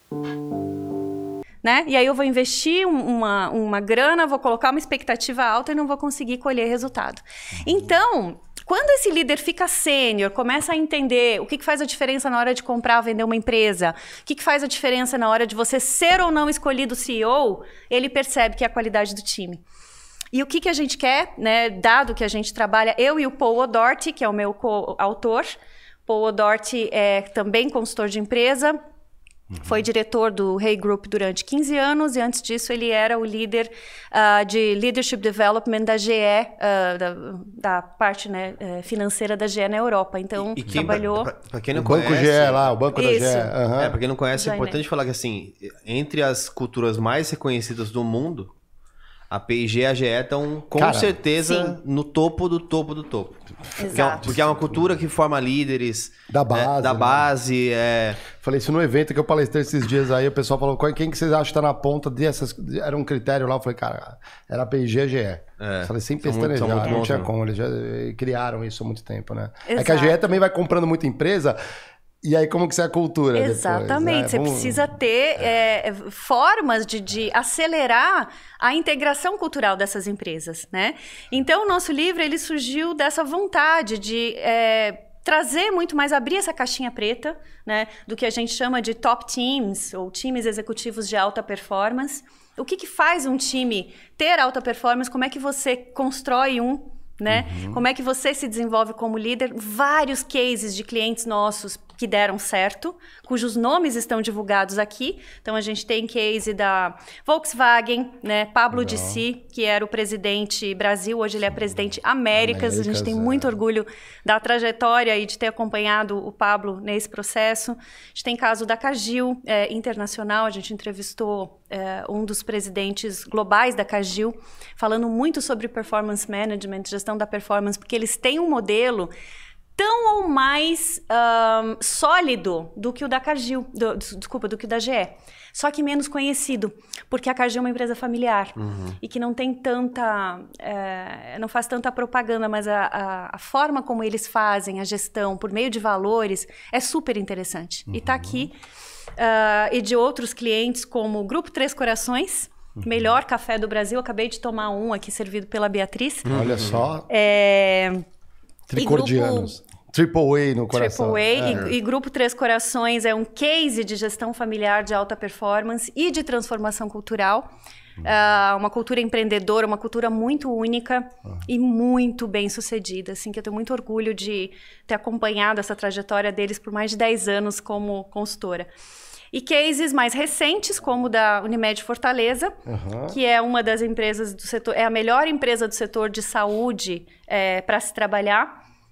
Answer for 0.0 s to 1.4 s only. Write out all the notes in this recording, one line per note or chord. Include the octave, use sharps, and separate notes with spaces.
D3
G2
G2